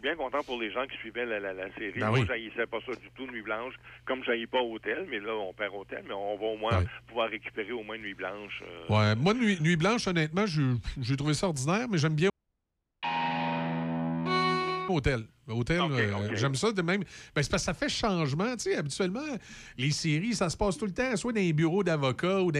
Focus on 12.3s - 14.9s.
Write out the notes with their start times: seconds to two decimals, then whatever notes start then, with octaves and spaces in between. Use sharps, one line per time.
13.04 E2 G#5 A#5
14.27 F#4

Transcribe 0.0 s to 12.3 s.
bien content pour les gens qui suivaient la, la, la série. Ben Moi, oui. j'haïssais pas ça du tout, Nuit Blanche, comme j'haïs pas Hôtel, mais là, on perd Hôtel, mais on va au moins pouvoir récupérer au moins Nuit Blanche. euh, Ouais, moi, Nuit, Nuit Blanche, honnêtement, je- j'ai trouvé ça ordinaire, mais j'aime bien